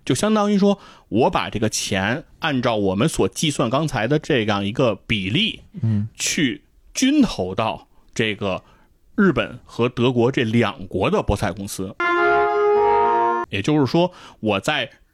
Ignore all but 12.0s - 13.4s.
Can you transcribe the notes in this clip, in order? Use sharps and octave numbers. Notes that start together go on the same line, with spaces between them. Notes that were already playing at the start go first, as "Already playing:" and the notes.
Already playing: F4 F5
G#4
G#4
A#3
F4